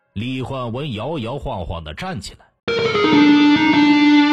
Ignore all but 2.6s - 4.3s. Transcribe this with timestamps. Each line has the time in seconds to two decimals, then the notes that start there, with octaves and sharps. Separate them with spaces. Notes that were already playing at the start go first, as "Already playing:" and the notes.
2.68 A#4
2.79 A#4
2.86 A4
2.95 G#4
3.04 D#4
3.13 D4
3.56 D#4
3.74 D4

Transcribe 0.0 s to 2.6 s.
李焕文摇摇晃晃地站起来。